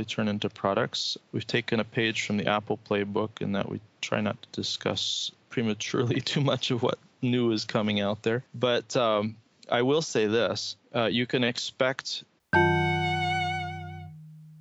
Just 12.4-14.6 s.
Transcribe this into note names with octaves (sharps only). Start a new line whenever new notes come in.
F#2 D#3 F4 F#5 A5 G6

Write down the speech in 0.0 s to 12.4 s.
turn into products. We've taken a page from the Apple playbook in that we try not to discuss prematurely too much of what new is coming out there. But um, I will say this uh, you can expect